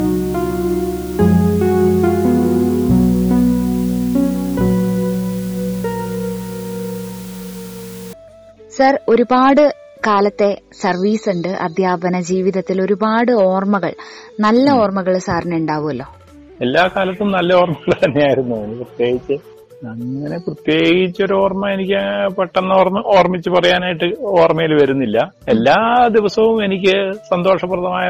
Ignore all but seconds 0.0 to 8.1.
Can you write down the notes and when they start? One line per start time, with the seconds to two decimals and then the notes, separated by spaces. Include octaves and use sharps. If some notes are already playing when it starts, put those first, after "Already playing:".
Already playing: C#2 B2 F#3 D#4 F#4
0.34 F4
1.19 F#2 F3 G#3 G#4
1.61 F#4
2.03 F4
2.25 B3
2.88 B1 B2 F#3
3.31 B3
4.15 C#4
4.57 A#1 A#2 F#3 B4
5.84 A#4